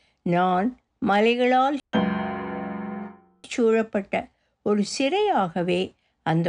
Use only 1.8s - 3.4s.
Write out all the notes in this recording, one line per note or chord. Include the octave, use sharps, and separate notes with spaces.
C#2 F#2 G#3 B4 G6 G7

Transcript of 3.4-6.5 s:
சூழப்பட்ட ஒரு சிறையாகவே அந்த